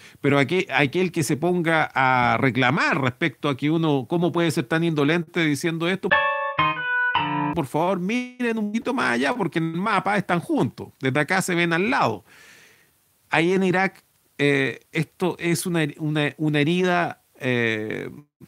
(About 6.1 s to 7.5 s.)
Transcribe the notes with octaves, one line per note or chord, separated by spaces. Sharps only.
C#5 D5 A5 C#6
D#3 D#4 C6
B4
D3 F3 A4 A#5 B5